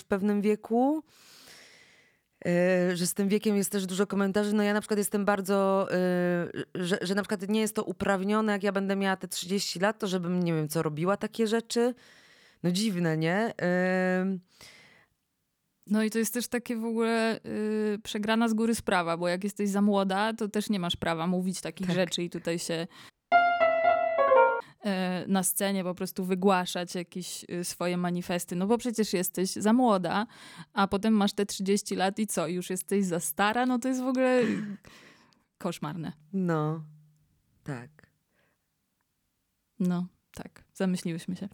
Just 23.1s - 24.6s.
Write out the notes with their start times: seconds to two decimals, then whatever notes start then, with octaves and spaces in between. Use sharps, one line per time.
23.32 F5
23.60 E5
23.84 F5
23.89 E5
24.18 C#5
24.27 C5
24.36 A#4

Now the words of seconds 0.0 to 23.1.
w pewnym wieku. E, że z tym wiekiem jest też dużo komentarzy. No ja na przykład jestem bardzo, e, że, że na przykład nie jest to uprawnione, jak ja będę miała te 30 lat, to żebym nie wiem co robiła takie rzeczy. No dziwne, nie? No i to jest też takie w ogóle yy, przegrana z góry sprawa, bo jak jesteś za młoda, to też nie masz prawa mówić takich tak. rzeczy i tutaj się